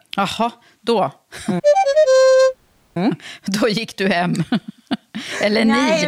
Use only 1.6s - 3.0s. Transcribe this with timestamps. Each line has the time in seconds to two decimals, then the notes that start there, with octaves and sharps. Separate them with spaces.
1.64 D5
1.75 G5
1.85 C#5
1.95 D#5
2.06 C5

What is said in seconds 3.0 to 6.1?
då gick du hem. Eller Nej, ni.